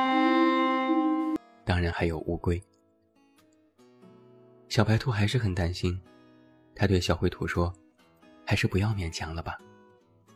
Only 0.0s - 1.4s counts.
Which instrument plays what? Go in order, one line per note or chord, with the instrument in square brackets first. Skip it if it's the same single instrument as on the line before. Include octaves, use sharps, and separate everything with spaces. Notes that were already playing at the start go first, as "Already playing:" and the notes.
Already playing: [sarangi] C4
[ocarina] D#4
E4
E4
D#4
D#4